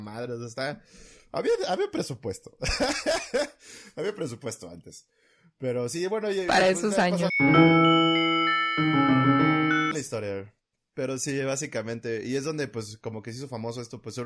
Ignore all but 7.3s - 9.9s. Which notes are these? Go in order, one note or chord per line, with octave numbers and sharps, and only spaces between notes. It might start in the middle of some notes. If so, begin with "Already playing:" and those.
Already playing: C#7
C#3
D#3
E3 E6
F#7
C7
A6
D#3 E6
C#3
C3 E6
C#3
D#3 C#7
F#6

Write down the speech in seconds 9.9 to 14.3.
la historia. Pero sí, básicamente, y es donde pues como que se hizo famoso esto, pues era